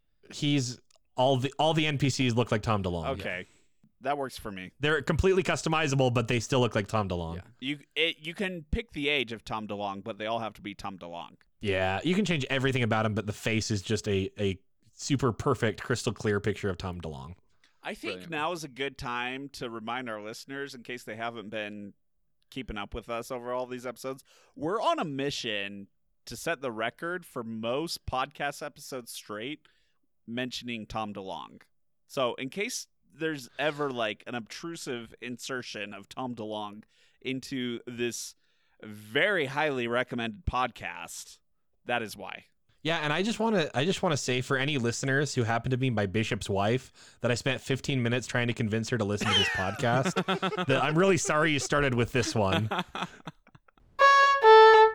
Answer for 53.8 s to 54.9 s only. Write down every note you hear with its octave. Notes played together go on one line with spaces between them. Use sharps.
C#5
A4